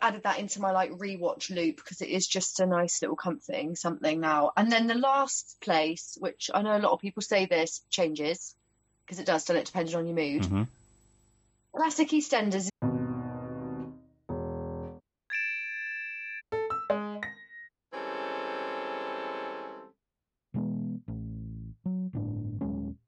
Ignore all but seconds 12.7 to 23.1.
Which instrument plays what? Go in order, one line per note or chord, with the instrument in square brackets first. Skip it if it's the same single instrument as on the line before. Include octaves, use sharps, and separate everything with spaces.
[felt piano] G#1 D#2 B2
E1
[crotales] G#6 A6 D7 E7
[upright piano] A4
E6
G#3
A#6
[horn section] E3 G3 G#3 C4 C#4 A4
[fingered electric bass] B2 E3 G#3 B3
A1
F#3
G1 A2 D4
D#1 F#3 G#3 C#4